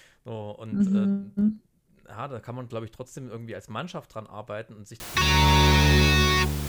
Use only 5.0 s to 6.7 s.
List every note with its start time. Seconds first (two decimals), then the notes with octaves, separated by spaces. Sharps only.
5.18 D2 F#4 A#5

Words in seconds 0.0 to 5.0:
So, und mhm. äh, ja, da kann man, glaube ich, trotzdem irgendwie als Mannschaft dran arbeiten und sich